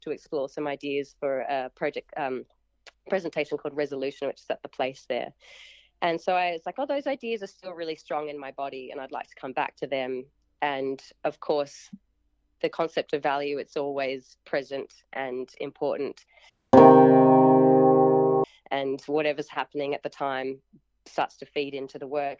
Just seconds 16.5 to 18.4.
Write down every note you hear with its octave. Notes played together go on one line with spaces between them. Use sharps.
C3 D#3